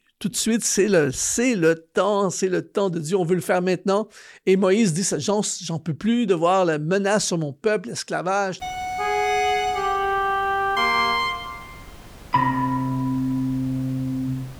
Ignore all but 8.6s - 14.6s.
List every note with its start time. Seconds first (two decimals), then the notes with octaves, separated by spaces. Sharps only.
8.62 F#5
8.99 G#4
9.76 G4
10.77 A#3 C6
12.34 C3 B5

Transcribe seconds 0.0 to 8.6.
Tout de suite, c'est le, c'est le temps, c'est le temps de Dieu. On veut le faire maintenant. Et Moïse dit, j'en, j'en peux plus de voir la menace sur mon peuple, l'esclavage,